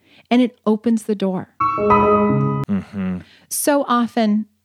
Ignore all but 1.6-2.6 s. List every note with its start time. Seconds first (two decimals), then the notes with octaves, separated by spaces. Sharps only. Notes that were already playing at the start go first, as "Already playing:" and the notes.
Already playing: C#6 E6
1.78 G#3
1.90 B5 D#6
2.03 G#3
2.29 C#3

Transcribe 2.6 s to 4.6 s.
Mm-hmm. So often,